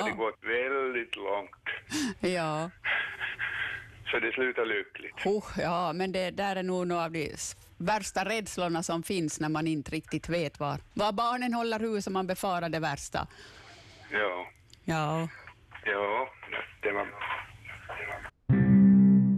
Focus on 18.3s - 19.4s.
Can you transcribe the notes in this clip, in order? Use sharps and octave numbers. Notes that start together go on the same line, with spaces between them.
C3 G3